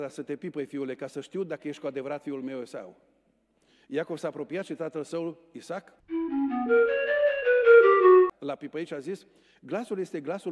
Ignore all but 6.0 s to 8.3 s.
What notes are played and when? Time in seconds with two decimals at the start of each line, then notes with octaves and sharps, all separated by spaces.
6.09 E4
6.30 C#4
6.49 B3
6.67 A#4
6.87 C#5
7.06 D5
7.25 C#5
7.44 B4
7.64 A#4
7.82 G4
8.02 F#4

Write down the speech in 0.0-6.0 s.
la să te pipăi, fiule, ca să știu dacă ești cu adevărat fiul meu Esau. Iacov s-a apropiat și tatăl său, Isaac,